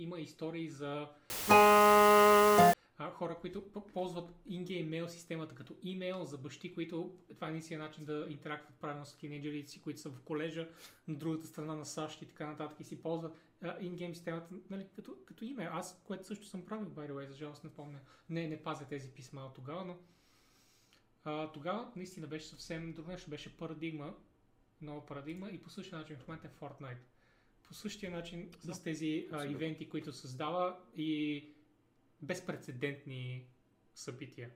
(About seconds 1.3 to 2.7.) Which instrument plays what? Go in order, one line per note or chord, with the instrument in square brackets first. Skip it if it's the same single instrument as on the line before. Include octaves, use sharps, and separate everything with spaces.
[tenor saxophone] G#3 [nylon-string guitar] G#4 G#5
[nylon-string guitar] F3 F5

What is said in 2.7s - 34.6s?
а, хора, които ползват in-game системата като имейл за бащи, които това е единствения начин да интерактват правилно с тинейджерите си, които са в колежа на другата страна на САЩ и така нататък и си ползват а, системата нали, като, като имейл. Аз, което също съм правил, by the way, за жалост не помня. Не, не пазя тези писма от тогава, но а, тогава наистина беше съвсем друго нещо, беше парадигма, нова парадигма и по същия начин в момента е Fortnite. По същия начин Да, с тези а, ивенти, които създава и безпредседентни събития.